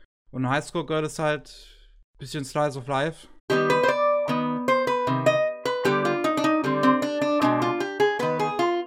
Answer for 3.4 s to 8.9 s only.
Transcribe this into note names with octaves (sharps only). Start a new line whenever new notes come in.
D#3 G3 B3 G4
B4
C5
D5
D#3 B3
C5
B4
C3 D#3
D#5
B4
D3 G3 B3 G4
F4
D#4
D4
D#4
D3 G3 C4
C4
D4
D4
B2 G#3 C4 D4
F4
G4
G#4
D#3 B3 B4
G#4
F4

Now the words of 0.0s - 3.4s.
und Highscore Girl ist halt ein bisschen Slice of Life.